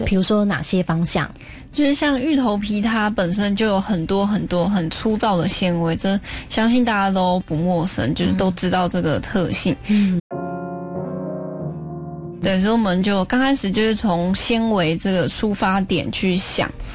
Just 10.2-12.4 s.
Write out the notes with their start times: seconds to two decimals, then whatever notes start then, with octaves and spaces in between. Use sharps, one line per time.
10.31 F2 C#3 F#3 F4
10.95 F#1 F#2 D#3 F#3 C#4
11.04 C4
11.15 C#4
11.26 D#4
11.57 D#2 C#3 F3
11.89 F4
12.22 A#2 F3